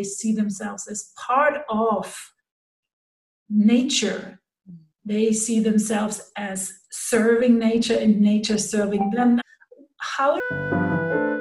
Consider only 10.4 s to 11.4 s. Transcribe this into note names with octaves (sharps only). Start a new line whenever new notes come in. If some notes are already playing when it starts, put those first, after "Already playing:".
Already playing: B4
G1
G2 F3 B3
E3
A3 D4 A4 C5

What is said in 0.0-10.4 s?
see themselves as part of nature. They see themselves as serving nature and nature serving them. How